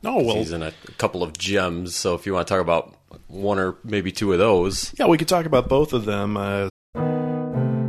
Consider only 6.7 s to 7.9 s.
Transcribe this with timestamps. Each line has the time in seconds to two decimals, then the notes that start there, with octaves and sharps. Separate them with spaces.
6.95 D#3 B3
7.53 C3 A3